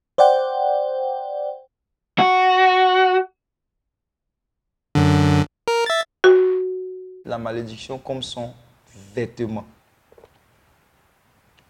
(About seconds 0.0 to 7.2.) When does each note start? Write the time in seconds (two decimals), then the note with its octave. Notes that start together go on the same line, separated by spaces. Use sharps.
0.18 C5 D5 F#5 G5
2.19 F#4
4.95 F#2 D3
5.68 A#4
5.86 E5 A6
6.24 F#4